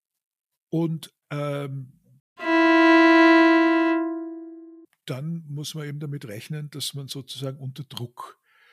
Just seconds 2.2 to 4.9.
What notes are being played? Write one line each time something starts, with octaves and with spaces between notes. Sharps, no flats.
E4 F4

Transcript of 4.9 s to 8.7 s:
dann muss man eben damit rechnen, dass man sozusagen unter Druck